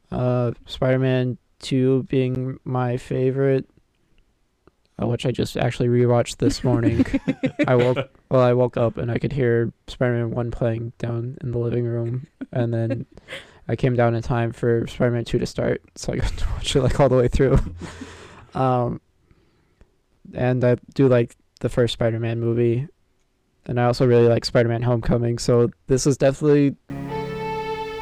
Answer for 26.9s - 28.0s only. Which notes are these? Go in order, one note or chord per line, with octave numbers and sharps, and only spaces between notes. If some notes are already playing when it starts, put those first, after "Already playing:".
Already playing: C#2 C#3 F3
A4